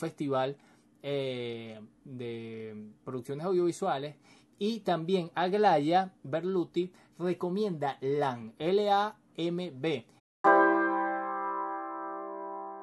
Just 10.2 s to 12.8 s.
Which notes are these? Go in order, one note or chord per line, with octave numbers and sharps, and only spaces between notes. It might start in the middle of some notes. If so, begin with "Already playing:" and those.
G3 E4 C5